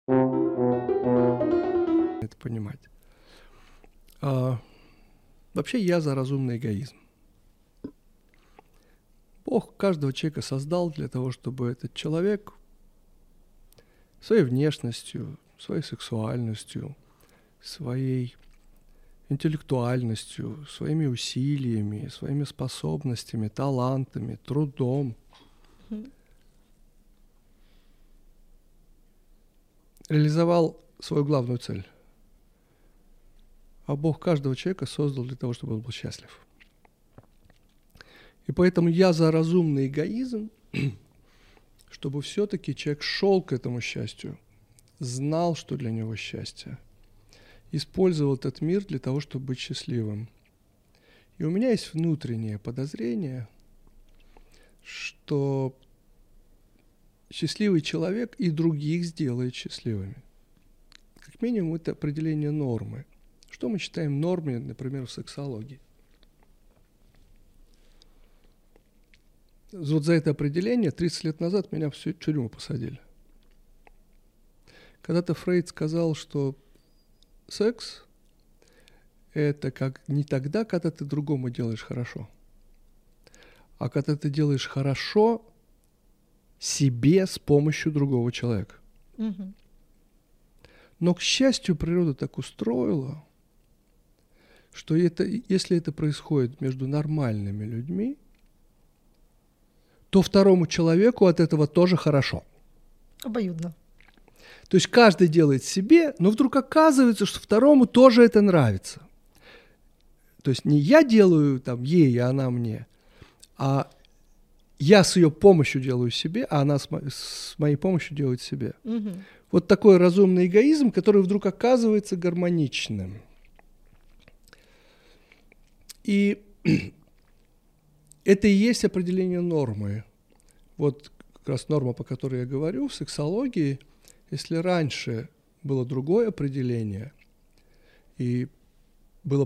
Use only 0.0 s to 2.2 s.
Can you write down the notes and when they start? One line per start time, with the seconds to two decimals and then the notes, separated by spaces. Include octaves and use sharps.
0.09 C3 F#4
0.33 E4
0.45 F4
0.57 B2 F#4
0.72 F#4
0.89 G4
1.04 B2 F#4
1.16 F4
1.27 F4
1.40 D#4
1.51 F4
1.63 F#4
1.75 F4
1.87 E4
1.99 F#4